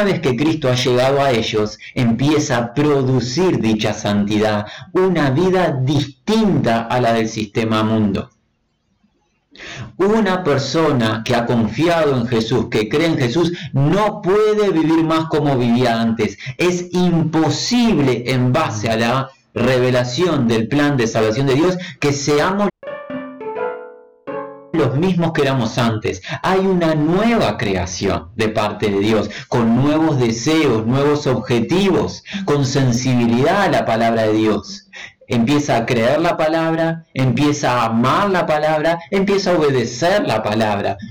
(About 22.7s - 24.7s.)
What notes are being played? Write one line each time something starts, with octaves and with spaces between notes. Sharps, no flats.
C#5 D5
C4 D5
A4
A4 B4 E5 F5
C#4 A4 C5 C#5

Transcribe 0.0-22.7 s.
vez que Cristo ha llegado a ellos, empieza a producir dicha santidad, una vida distinta a la del sistema mundo. Una persona que ha confiado en Jesús, que cree en Jesús, no puede vivir más como vivía antes. Es imposible en base a la revelación del plan de salvación de Dios que seamos